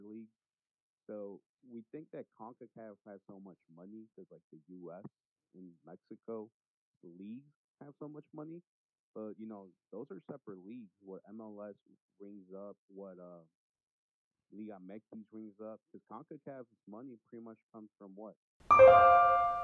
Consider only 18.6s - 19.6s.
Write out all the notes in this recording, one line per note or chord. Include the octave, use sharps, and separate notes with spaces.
D6
C5
F5